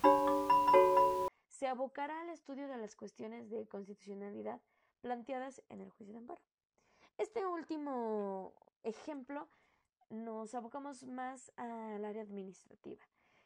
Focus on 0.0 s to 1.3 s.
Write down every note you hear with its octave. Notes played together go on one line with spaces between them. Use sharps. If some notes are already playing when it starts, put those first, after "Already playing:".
D4 G4 C#5 B5
D6
B5
B5
F#4 A4 C#5 A5
B5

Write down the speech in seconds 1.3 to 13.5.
se abocará al estudio de las cuestiones de constitucionalidad planteadas en el juicio de amparo. Este último ejemplo nos abocamos más al área administrativa.